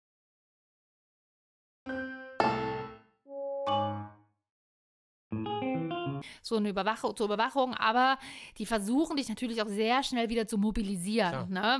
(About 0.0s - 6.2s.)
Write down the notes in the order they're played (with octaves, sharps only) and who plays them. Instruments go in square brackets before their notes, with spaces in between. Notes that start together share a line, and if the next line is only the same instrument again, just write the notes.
[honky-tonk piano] C4 G6
[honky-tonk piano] C2 A2 [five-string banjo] A4
[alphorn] C#4
[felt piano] G#2 C#6 [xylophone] G#5 D6 F#7
[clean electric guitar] A2
G#4
C4
E3
F4
C#3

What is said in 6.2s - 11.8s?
so eine Überwachung, zur Überwachung, aber die versuchen dich natürlich auch sehr schnell wieder zu mobilisieren, ne?